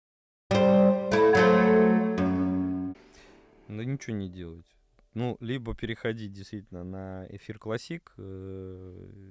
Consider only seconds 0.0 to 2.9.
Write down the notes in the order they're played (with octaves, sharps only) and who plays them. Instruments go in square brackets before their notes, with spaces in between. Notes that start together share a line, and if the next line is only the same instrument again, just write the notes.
[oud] G3 C5
A3 E4
F#3 A3 C5
F#2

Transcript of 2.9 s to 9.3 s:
Да ничего не делать. Ну, либо переходить действительно на эфир классик, э,